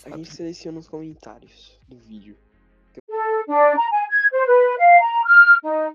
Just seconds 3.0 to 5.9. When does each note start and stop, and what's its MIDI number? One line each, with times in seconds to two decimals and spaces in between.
3.09 3.40 69
3.48 3.73 62
3.77 3.86 82
3.91 4.04 80
4.09 4.26 92
4.32 4.47 72
4.47 4.73 71
4.79 4.98 77
5.01 5.23 82
5.24 5.54 89
5.64 5.86 63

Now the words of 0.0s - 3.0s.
a gente seleciona os comentários do vídeo. Que